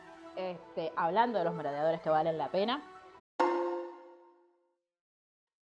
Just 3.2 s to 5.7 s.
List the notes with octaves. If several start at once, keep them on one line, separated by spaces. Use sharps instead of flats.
F4 C5 A#5